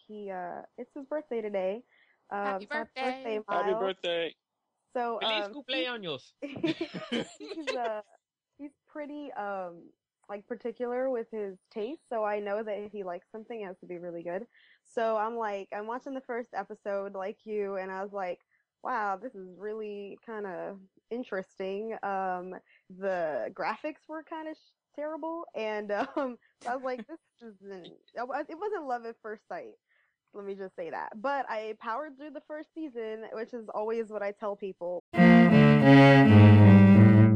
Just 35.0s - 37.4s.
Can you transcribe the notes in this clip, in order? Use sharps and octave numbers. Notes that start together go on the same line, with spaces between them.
F3 A#3
D3 A3
C#3 C#4
G#2 A3
G3
A2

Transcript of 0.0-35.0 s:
He, uh, it's his birthday today. Um, Happy so birthday. Miles. Happy birthday! So, Feliz um, cumpleaños. he's uh he's pretty um like particular with his taste, so I know that if he likes something it has to be really good. So I'm like I'm watching the first episode like you and I was like, wow, this is really kind of interesting. Um the graphics were kind of sh- terrible and um I was like this isn't it wasn't love at first sight. Let me just say that. But I powered through the first season, which is always what I tell people.